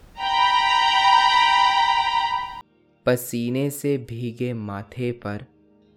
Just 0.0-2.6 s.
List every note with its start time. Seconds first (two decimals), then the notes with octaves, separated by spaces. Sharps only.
0.21 G5 A#5 B5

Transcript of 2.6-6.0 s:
पसीने से भीगे माथे पर